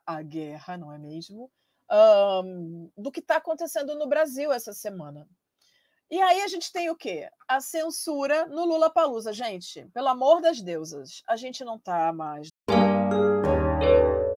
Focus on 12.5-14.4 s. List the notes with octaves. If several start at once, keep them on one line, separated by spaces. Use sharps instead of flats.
G2 A#3 A#4 F5 G#5 C6 D#6
G#4 F6
D#2 C#4 D#4
A4 B4 C#5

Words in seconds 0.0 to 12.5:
a guerra, não é mesmo? Um, do que está acontecendo no Brasil essa semana. E aí a gente tem o quê? A censura no Lula Palusa. Gente, pelo amor das deusas, a gente não está mais